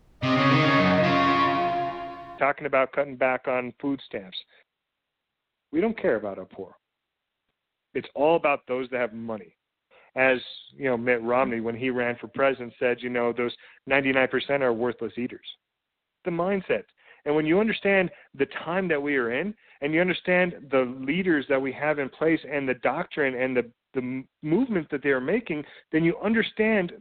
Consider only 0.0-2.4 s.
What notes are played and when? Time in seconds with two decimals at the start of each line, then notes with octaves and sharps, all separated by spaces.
0.23 C3 D#5
0.37 C#3
0.50 D#3
0.63 C#3
0.77 F#2
1.03 C#3 F4